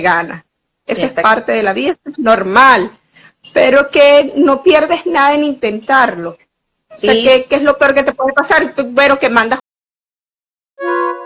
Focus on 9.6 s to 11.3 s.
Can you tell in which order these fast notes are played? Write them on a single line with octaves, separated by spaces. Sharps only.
C#5 F4 B4